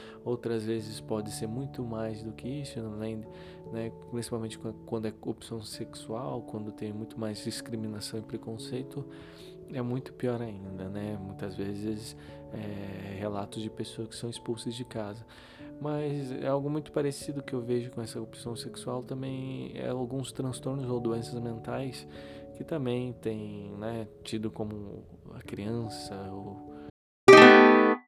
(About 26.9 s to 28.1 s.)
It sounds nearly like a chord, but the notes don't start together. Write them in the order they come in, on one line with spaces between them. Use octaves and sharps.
G4 D#4 A3 B3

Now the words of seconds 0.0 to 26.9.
Outras vezes pode ser muito mais do que isso, né, principalmente quando é opção sexual, quando tem muito mais discriminação e preconceito é muito pior ainda, né? Muitas vezes é, relatos de pessoas que são expulsas de casa. Mas é algo muito parecido que eu vejo com essa opção sexual também é alguns transtornos ou doenças mentais que também tem, né, tido como a criança ou,